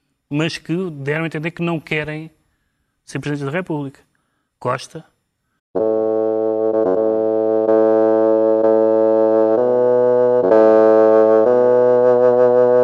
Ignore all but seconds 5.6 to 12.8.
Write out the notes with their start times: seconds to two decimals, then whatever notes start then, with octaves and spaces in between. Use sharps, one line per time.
5.75 F#2
5.79 A2
6.73 A2
6.85 F#2
6.96 A2
7.67 A2
8.63 A2
9.57 B2
10.42 F#2
10.51 A2
11.46 B2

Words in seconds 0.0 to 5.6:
mas que deram a entender que não querem ser Presidente da República. Costa,